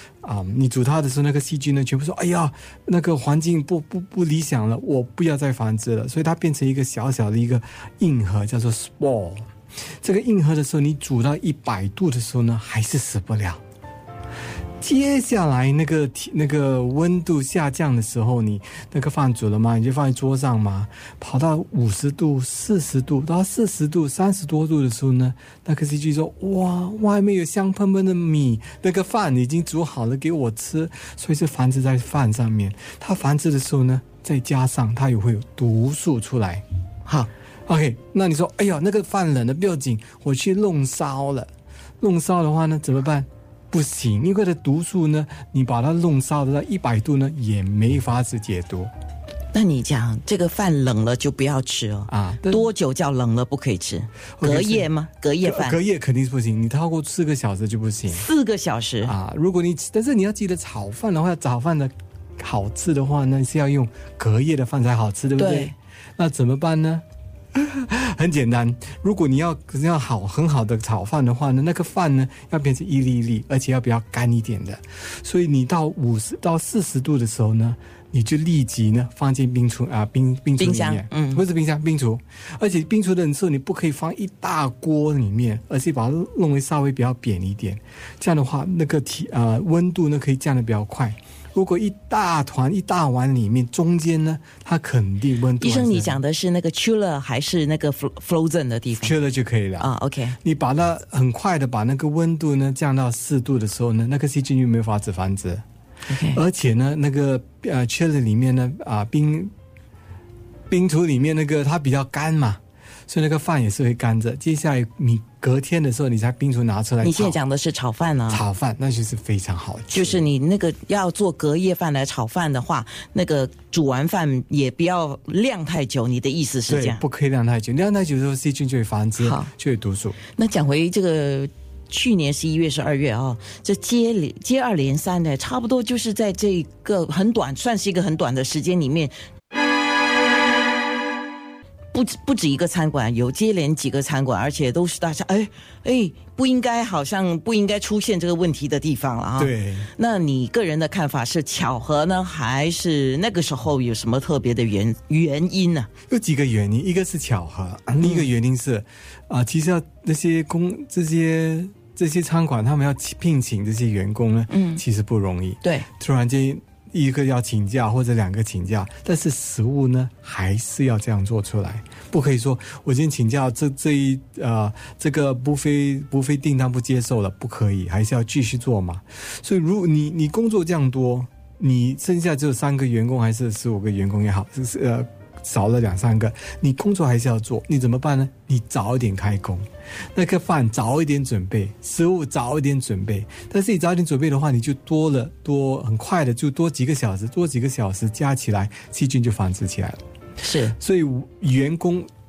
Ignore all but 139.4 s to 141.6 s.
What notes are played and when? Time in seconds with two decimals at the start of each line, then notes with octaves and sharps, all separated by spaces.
139.54 B3 D4 G#5 B5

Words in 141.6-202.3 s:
不止不止一个餐馆，有接连几个餐馆，而且都是大家哎哎，不应该好像不应该出现这个问题的地方了啊。对，那你个人的看法是巧合呢，还是那个时候有什么特别的原原因呢？有几个原因，一个是巧合，另一个原因是啊，其实要那些工这些这些餐馆，他们要聘请这些员工呢，嗯，其实不容易。对，突然间。一个要请假或者两个请假，但是食物呢还是要这样做出来，不可以说我今天请假，这这一呃这个不非不非订单不接受了，不可以，还是要继续做嘛。所以如果你你工作这样多，你剩下只有三个员工还是十五个员工也好，就是呃。少了两三个，你工作还是要做，你怎么办呢？你早一点开工，那个饭早一点准备，食物早一点准备。但是你早一点准备的话，你就多了多很快的就多几个小时，多几个小时加起来，细菌就繁殖起来了。是，所以员工